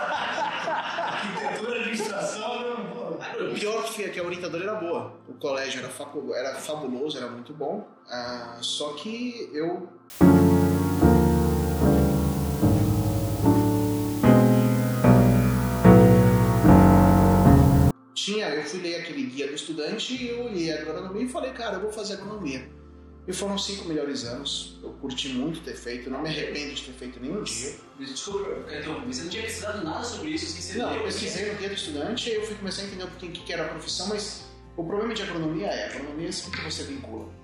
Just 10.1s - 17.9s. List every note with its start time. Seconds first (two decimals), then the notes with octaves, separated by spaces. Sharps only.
10.21 F#2 D3 F3 A3 C#4
11.01 D#2 D3 F3 A#3
11.81 D2 C#3 E3 G3
12.62 A1 G2 D#3
13.43 A2 F#3 A3 D4
14.23 B2 G#3 C4
15.04 B1 B2 G3
15.84 B1 A2 F#3 B3
16.64 F#1 F#2 D#3
17.45 E1 D#2 C#3